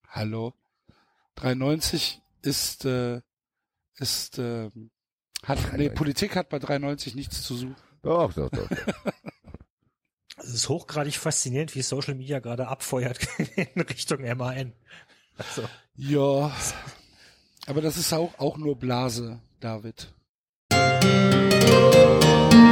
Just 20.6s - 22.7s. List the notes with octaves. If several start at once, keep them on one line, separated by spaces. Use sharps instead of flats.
C3 F5
G3
C3
D#5
A#3
D5
C5
D#2 C5
D#3 D5
A#3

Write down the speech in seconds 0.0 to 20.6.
Hallo. 390 ist, äh, ist, äh, hat, nee, 93. Politik hat bei 390 nichts zu suchen. Doch, doch, doch. doch. Es ist hochgradig faszinierend, wie Social Media gerade abfeuert in Richtung MAN. Also, Ja. Aber das ist auch, auch nur Blase, David.